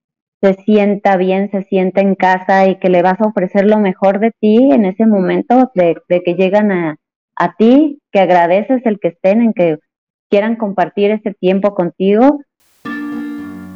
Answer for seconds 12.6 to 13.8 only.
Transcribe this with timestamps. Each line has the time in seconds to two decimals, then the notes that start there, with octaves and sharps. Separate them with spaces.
12.85 A#3 D4
13.12 A#3
13.38 F#2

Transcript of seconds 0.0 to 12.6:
se sienta bien, se sienta en casa y que le vas a ofrecer lo mejor de ti en ese momento de, que llegan a, a, ti, que agradeces el que estén, en que quieran compartir ese tiempo contigo.